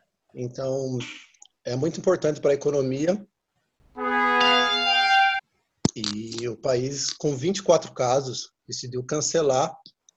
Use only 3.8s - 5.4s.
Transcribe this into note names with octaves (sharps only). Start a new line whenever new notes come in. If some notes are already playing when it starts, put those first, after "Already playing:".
B3 G#4
F5
G5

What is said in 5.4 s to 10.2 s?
E o país, com 24 casos, decidiu cancelar